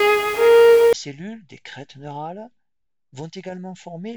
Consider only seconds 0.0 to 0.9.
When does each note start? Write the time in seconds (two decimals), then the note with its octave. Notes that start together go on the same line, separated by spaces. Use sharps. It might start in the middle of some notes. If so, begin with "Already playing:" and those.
Already playing: G#4
0.38 A#4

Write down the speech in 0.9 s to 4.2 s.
cellules, des crêtes neurales, vont également former